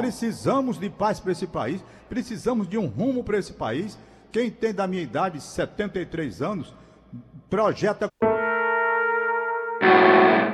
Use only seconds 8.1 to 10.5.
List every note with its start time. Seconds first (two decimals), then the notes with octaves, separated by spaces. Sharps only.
8.22 A3 A#4
9.82 B1 A2 F#4